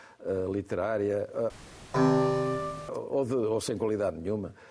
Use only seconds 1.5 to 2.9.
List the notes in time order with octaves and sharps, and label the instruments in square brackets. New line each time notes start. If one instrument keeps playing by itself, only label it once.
[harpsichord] C3 [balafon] D#3 C4 [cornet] D5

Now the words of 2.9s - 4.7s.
ou, de, ou sem qualidade nenhuma.